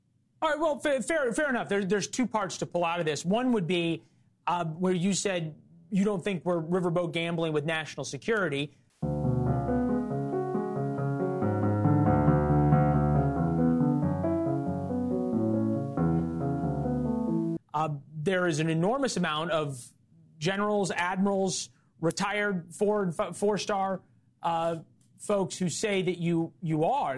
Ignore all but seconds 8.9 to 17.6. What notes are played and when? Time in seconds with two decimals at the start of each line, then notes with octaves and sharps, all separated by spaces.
9.02 D2
9.24 B2
9.46 C#2
9.68 B3
9.89 G#3
10.10 C#3
10.33 F#4
10.54 G#3
10.76 C#3
10.98 C#3
11.19 F#3
11.42 G#2
11.63 G#2
11.84 D3
12.06 D2
12.27 D2
12.49 D3
12.72 D2
12.94 D2
13.15 C#3
13.36 E2
13.58 B3
13.80 D3
14.02 F#2
14.24 E4
14.46 C#3
14.66 F#2
14.89 B3
15.11 F#3
15.33 A2
15.53 C#4
15.75 C#3
15.97 E2
16.19 E2
16.41 C#3
16.63 D2
16.84 B3
17.05 A3
17.28 E3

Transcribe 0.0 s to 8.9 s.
All right. Well, fair, fair enough. There, there's two parts to pull out of this. One would be uh, where you said you don't think we're riverboat gambling with national security.